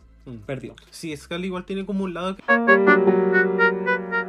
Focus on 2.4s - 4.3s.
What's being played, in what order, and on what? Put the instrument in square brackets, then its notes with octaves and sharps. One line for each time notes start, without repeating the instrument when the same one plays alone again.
[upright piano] A#3 [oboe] C#5
[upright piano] G3 [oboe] C#5
[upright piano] F#3 [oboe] D4
[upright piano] F#3
[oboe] F#4
A#4
B4
A#4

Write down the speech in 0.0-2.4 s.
Mm. perdió. Sí, Scully igual tiene como un lado que